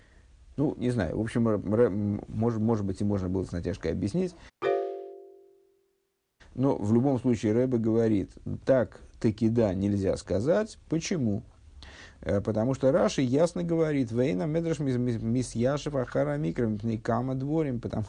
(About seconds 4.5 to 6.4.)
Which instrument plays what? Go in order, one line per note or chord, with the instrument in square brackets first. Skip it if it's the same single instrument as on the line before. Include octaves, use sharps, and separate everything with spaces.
[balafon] F4 G4 A4 B4 C#5 F5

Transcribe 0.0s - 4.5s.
Ну, не знаю, в общем, может, может быть, и можно было с натяжкой объяснить,